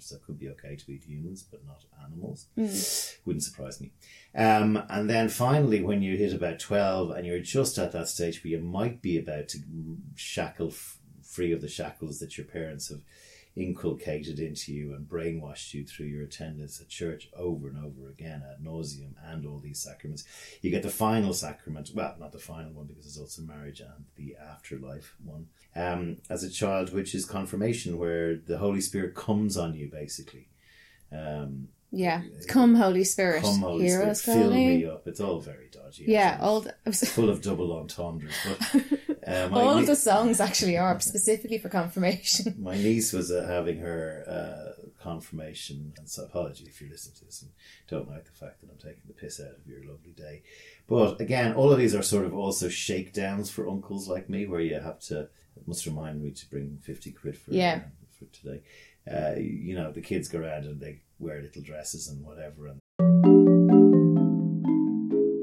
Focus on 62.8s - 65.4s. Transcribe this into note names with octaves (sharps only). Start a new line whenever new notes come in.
F3
A3 D4 G4
F3
A3 D4 G4
E3
G#3 C4 D#4
E3
G#3 C4 D#4
A3
C#4 E4 G#4